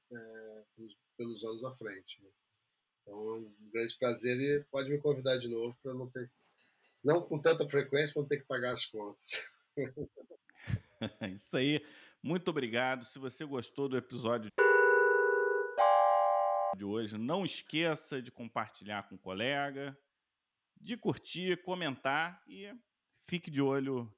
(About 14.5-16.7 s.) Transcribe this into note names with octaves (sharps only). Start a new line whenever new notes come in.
G4 G#4 A#4 B4 B5 F#6
D5 F5 G5 G#5 C6 D6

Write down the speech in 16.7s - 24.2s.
de hoje, não esqueça de compartilhar com um colega, de curtir, comentar e fique de olho,